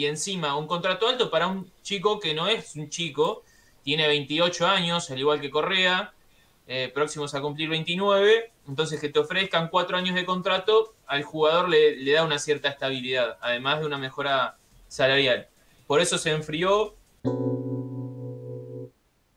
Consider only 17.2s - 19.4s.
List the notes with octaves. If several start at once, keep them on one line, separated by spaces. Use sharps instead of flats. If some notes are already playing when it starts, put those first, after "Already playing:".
B2 C4 C#4 F#4 A4 B4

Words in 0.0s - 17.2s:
encima un contrato alto para un chico que no es un chico, tiene 28 años, al igual que Correa, eh, próximos a cumplir 29, entonces que te ofrezcan cuatro años de contrato, al jugador le, le da una cierta estabilidad, además de una mejora salarial. Por eso se enfrió